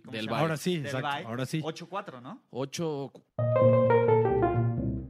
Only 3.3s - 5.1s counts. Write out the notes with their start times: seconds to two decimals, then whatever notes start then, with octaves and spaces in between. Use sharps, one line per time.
3.38 A#2 D#5
3.56 C5
3.62 A#2
3.73 C5
3.85 A#2
3.90 A#4
4.08 A#2 A4
4.25 G4
4.30 C2
4.42 F4
4.54 A#2
4.77 C2